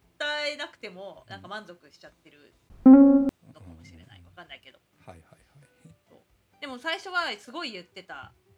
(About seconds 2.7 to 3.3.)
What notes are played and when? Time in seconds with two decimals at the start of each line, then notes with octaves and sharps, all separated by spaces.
2.86 C4
2.93 C#4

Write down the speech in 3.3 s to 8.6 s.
のかもしれない。わかんないけど。はいはいはいでも最初はすごい言ってた